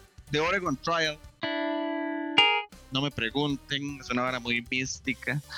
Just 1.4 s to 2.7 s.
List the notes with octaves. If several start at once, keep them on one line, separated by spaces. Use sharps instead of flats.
D4 E4
G#4 A#4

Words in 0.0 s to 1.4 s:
The Oregon Trial.